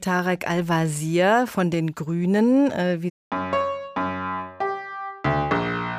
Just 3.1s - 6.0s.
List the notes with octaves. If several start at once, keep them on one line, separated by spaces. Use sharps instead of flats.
F#2
C#5
F#2
G4
D2
A#1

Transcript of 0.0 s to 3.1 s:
Tarek Al-Wazir von den Grünen. Äh, wie